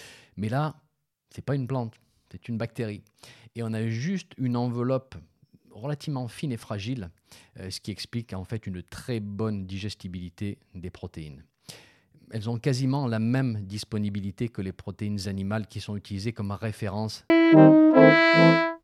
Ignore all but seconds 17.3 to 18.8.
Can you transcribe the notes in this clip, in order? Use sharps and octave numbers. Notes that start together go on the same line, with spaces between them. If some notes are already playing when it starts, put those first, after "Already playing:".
Already playing: E4
D#3 G3 C4 D#4
D#3 A3 C4 E4
E3 A3 C4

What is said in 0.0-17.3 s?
Mais là, c'est pas une plante, c'est une bactérie. Et on a juste une enveloppe relativement fine et fragile, euh, ce qui explique en fait une très bonne digestibilité des protéines. Elles ont quasiment la même disponibilité que les protéines animales qui sont utilisées comme référence